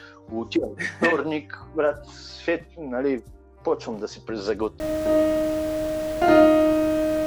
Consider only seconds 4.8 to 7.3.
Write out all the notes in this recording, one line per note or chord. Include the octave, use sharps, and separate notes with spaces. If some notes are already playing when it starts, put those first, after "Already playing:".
Already playing: D#4
D#4
F4
D#4